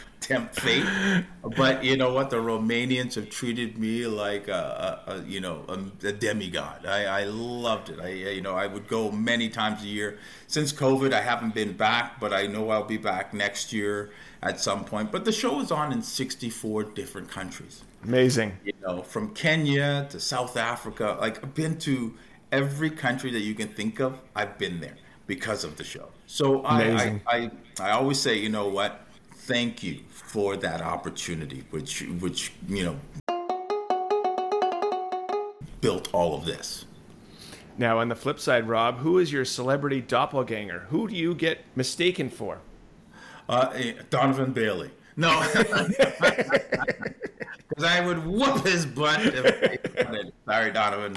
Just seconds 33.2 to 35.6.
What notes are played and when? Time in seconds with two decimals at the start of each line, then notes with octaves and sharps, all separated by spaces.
33.28 F4
33.49 F#4
33.70 G#4
33.90 F#4
34.10 G#4
34.24 F#4
34.38 F#4
34.52 G#4
34.62 F#4
34.72 F4
34.82 G#4
34.92 F#4
35.12 F#4
35.29 F#4
35.33 G#4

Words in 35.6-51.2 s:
built all of this. Now, on the flip side, Rob, who is your celebrity doppelganger? Who do you get mistaken for? Uh, eh, Donovan Bailey. No, because I would whoop his butt. If Sorry, Donovan.